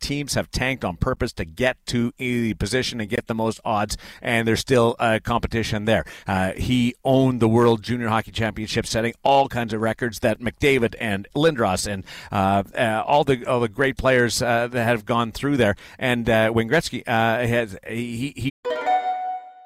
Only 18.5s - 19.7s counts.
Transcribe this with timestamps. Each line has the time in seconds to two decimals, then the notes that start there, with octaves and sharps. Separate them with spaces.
18.65 B4
18.70 D#4
18.76 A#4
18.81 D4
18.86 F#5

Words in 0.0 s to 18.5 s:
Teams have tanked on purpose to get to the position and get the most odds, and there's still a competition there. Uh, he owned the World Junior Hockey Championship, setting all kinds of records that McDavid and Lindros and uh, uh, all the all the great players uh, that have gone through there. And uh, Wayne Gretzky uh, has he he